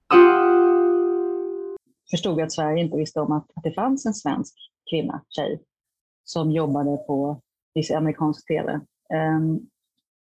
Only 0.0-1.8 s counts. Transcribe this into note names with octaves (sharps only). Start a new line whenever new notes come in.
F4 G4 F#5 D#6 E6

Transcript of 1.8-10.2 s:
förstod att Sverige inte visste om att det fanns en svensk kvinna, tjej, som jobbade på viss amerikansk tv. Ehm,